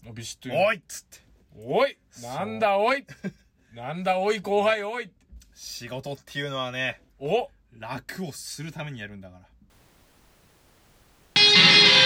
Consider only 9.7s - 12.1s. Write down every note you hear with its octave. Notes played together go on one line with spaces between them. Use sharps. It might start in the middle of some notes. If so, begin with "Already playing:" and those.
G#4
E3 F#3
G#4
C5 B5